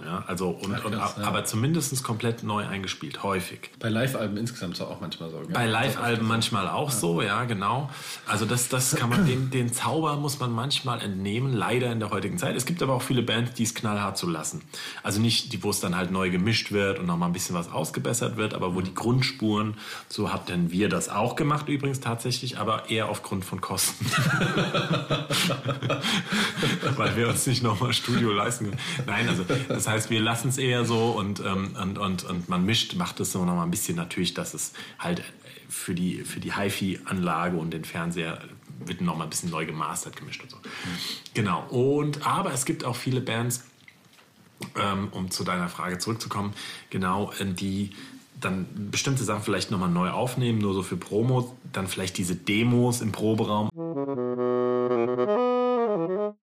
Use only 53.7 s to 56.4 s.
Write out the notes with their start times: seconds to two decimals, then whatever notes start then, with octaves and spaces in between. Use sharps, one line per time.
53.74 E3
53.94 C#3
54.05 C#3
54.15 B2
54.35 B2
54.89 B2
54.96 A#2
55.06 B2
55.16 B2
55.26 G#3
55.36 B3
55.77 A#3
55.87 G#3
55.97 E3
56.07 F#3
56.17 G#3